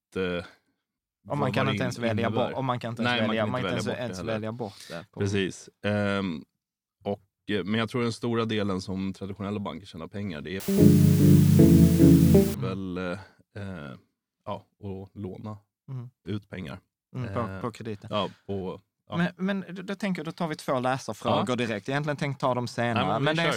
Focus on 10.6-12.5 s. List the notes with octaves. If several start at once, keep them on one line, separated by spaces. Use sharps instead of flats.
G3
G2 D3 F3 G#3
G2 D3 F3
F2 C#3 E3 A3
F2 C#3 E3
G3